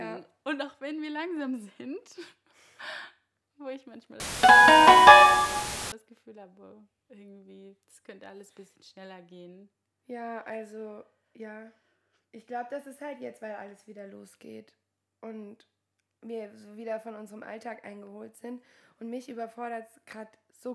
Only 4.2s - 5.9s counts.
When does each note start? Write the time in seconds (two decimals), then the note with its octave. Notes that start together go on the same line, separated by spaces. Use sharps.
4.43 F#5
4.49 B4 G#5
4.68 D#4
4.87 F#4 B5
5.07 D5 G#5